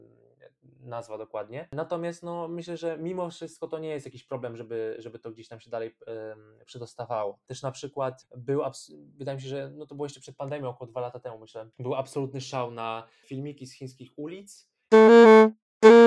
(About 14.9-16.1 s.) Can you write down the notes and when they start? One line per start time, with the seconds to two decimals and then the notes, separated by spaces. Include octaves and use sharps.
14.93 A3
15.09 A#3
15.25 A3
15.84 A3
15.90 A#3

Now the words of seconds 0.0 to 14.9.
nazwa dokładnie. Natomiast no, myślę, że mimo wszystko to nie jest jakiś problem, żeby, żeby to gdzieś tam się dalej przedostawało. Też na przykład był, wydaje mi się, że no to było jeszcze przed pandemią, około dwa lata temu myślę, był absolutny szał na filmiki z chińskich ulic,